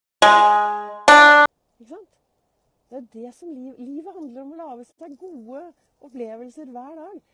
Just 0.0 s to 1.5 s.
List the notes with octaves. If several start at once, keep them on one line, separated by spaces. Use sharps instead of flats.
G#3
D4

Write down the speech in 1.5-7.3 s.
Ikke sant? Det er det som liv, Livet handler om å lage seg gode opplevelser hver dag.